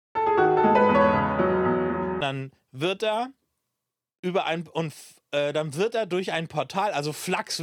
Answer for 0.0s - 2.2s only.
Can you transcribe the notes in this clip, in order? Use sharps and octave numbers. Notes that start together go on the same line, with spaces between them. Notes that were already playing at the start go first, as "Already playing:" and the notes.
A4
G#4
D#3 F#4
A4
G#3
B4
E2
C#5
C#3
F#3
E2
F#3